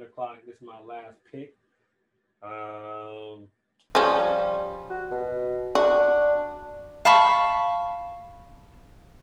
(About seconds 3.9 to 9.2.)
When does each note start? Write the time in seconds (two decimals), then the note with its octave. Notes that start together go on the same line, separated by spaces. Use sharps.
3.95 F3 G3 C#4
4.90 F#4
5.11 B2
5.75 D4 F#4
7.05 F5 A5 B5 C#6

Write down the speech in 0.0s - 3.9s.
the clock. This is my last pick. Um,